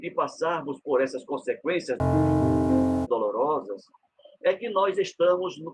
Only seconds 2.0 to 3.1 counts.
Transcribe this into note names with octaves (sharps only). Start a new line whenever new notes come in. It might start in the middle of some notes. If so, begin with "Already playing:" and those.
Already playing: F1
D#3
C3
C4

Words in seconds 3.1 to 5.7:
dolorosas é que nós estamos